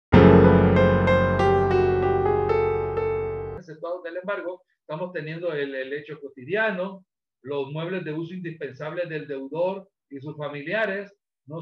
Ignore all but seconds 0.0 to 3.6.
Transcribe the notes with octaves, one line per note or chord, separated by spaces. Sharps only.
F#1 F#2 C#3 F3 A3 A#4
B4
C5
C5
G4
F#4
G4
G#4
A4
A4